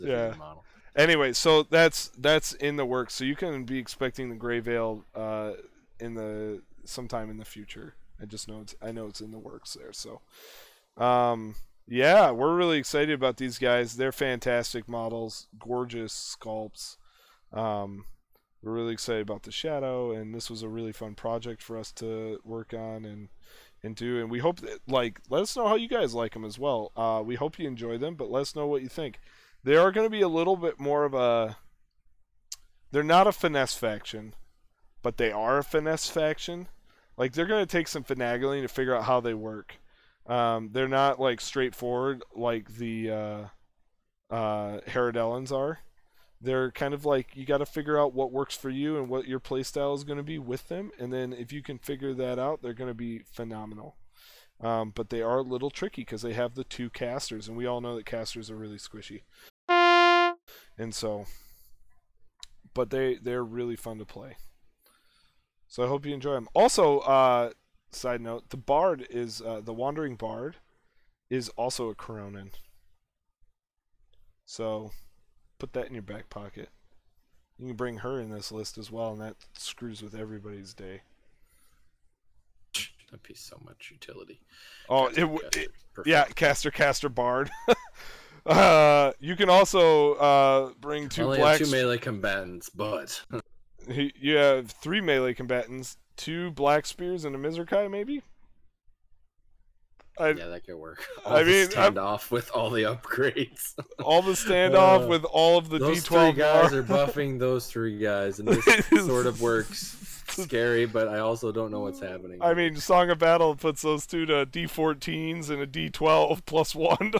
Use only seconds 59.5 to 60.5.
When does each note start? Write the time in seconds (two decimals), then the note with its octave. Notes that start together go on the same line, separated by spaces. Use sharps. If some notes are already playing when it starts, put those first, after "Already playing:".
59.70 F4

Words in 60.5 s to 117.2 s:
and so. But they they're really fun to play. So I hope you enjoy them. Also, uh, side note: the Bard is uh, the Wandering Bard is also a Khoromin. So put that in your back pocket. You can bring her in this list as well, and that screws with everybody's day. That'd be so much utility. Oh, Caster, it, w- it yeah, caster, caster, bard. uh, you can also uh, bring two Only two melee combatants, but you have three melee combatants, two black spears, and a Mizrakai, maybe. I, yeah, that could work. I All the mean, I'm- standoff with all the upgrades. all the standoff Uh, with all of the those D12 three guys are buffing those three guys, and this sort of works. Scary, but I also don't know what's happening. I mean, Song of Battle puts those two to D14s and a D12 plus one.